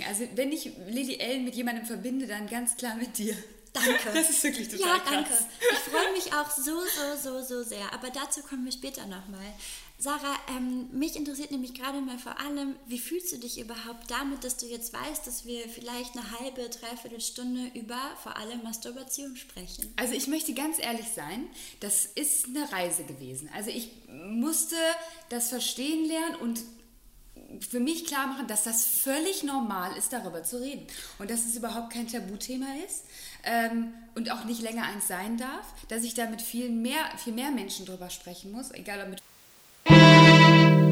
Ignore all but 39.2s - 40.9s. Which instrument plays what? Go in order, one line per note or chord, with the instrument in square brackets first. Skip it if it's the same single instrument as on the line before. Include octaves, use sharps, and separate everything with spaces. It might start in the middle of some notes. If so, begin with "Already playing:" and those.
[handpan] D#3 G3 C5 [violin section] E4